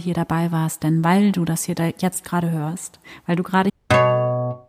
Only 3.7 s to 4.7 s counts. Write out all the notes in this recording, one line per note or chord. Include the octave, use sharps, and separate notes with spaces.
B2 C#5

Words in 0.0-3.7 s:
hier dabei warst, denn weil du das hier jetzt gerade hörst, weil du gerade